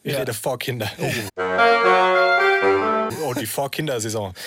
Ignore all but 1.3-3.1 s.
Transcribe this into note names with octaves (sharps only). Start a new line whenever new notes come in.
F#2
A#3
F#3
F5
G4
G2
A3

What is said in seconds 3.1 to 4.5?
oh die Vor-Kinder-Saison.